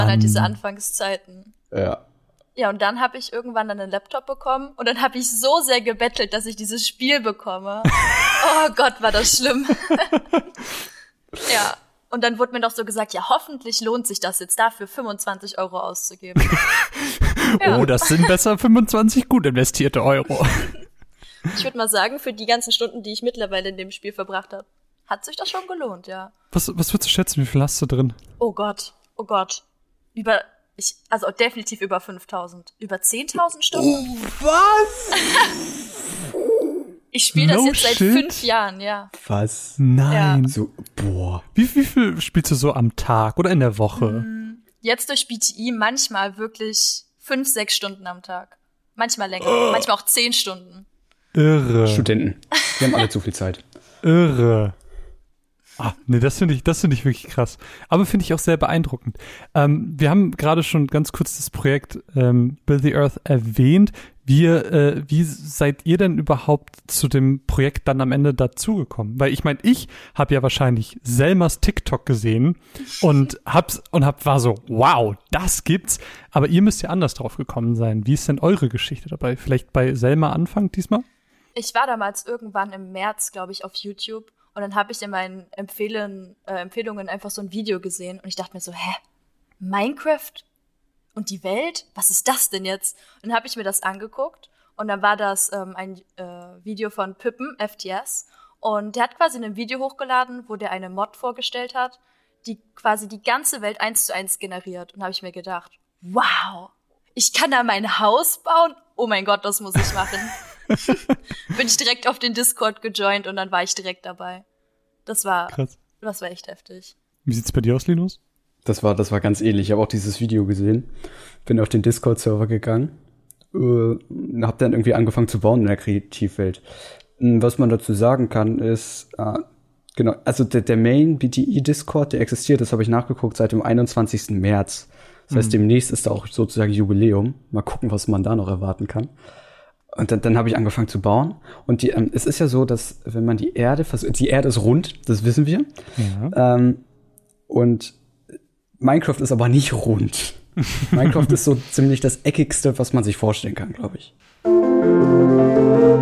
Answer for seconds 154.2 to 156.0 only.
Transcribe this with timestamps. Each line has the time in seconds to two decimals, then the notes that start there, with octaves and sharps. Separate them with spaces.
154.45 A3 F4
154.63 C4 F4
154.82 F3 A4
155.00 C3 G4
155.04 F4
155.19 C4
155.29 G4
155.38 A3
155.56 C3 A4
155.75 C3 A#4